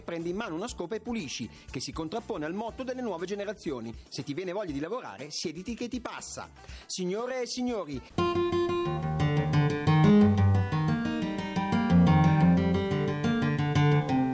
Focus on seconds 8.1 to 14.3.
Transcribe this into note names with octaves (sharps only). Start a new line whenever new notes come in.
F4
F4
F4
F4
D#2
D#2
D3
D#2
D3
D3
D#3
G#3
G2
G2
B3
D#3
A#3
D#4
G3
D#4
G3
A#3
F2
D#3
G3
F2
G3
G3
D3
D3
A#3
D3
D3
D3
D2
C3